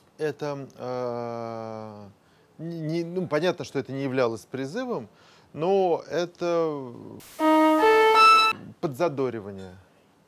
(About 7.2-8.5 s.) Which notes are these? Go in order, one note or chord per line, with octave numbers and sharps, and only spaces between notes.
D#4
A4
E6